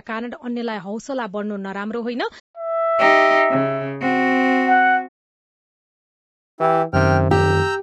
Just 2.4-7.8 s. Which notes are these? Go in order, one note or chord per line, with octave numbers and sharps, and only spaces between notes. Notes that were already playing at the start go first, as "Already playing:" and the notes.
E5
D#4 G4
C#3
C4 F#4
F#5
E3 E4 G4
F#2 C3 D#3 G5 F6
F1 G4 A#5 E6 G6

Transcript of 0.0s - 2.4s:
कारण अन्यलाई हौसला बढ़नु नराम्रो होइन